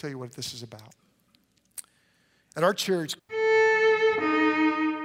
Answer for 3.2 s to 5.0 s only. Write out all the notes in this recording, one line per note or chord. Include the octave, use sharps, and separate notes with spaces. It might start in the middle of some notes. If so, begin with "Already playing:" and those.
A4
D#4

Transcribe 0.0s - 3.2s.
tell you what this is about. At our church,